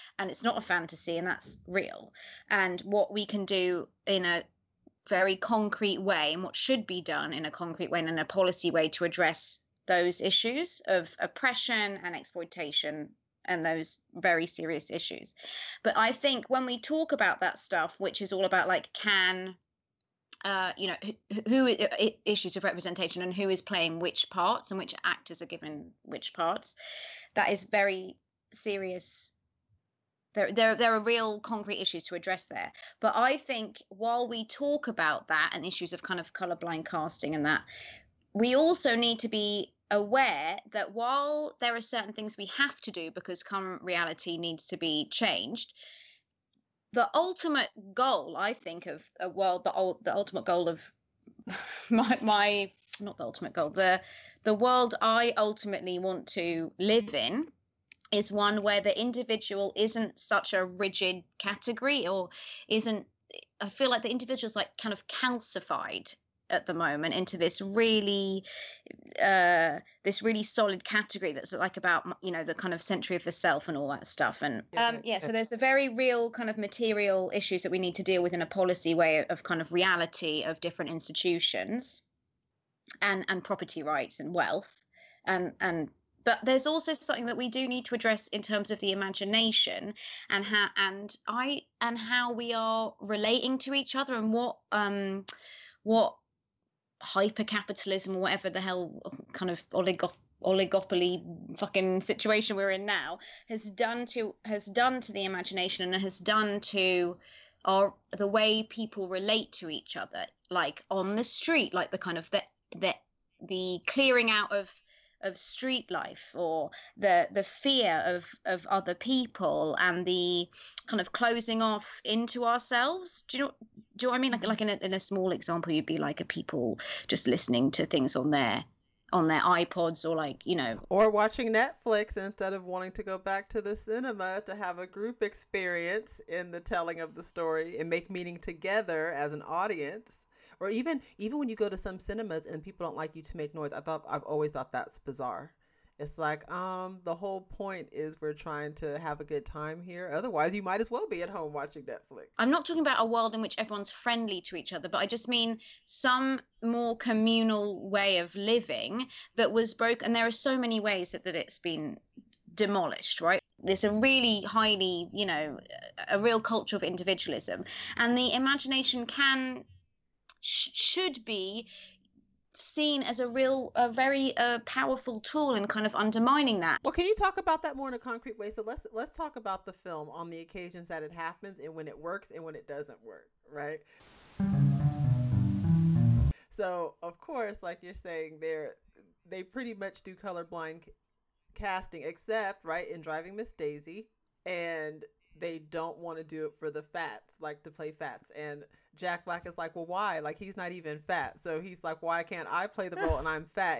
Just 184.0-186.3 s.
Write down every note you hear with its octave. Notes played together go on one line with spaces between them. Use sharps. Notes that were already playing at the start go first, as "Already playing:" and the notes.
G3
C#3
D3
B2
G2
E3
A#2
C#2